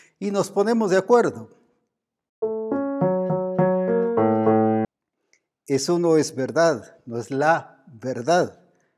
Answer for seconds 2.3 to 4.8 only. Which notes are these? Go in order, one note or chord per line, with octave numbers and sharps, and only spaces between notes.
A3
C#4
F#3
F#3
F#3
A#3
A2
A2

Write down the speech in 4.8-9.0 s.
Eso no es verdad, no es la verdad.